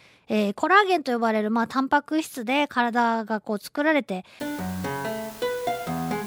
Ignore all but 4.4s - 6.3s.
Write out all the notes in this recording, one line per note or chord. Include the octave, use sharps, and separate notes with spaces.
D4
F#2
C#3
A3
B4
F5
E2
G#3